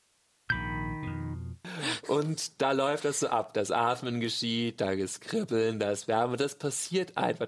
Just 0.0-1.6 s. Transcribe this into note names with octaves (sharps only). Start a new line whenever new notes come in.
A#1 G#2 D#3 B5 G6
F2 B2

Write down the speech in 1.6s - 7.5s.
und da läuft das so ab. Das Atmen geschieht, da ist Kribbeln, da ist Wärme. Das passiert einfach.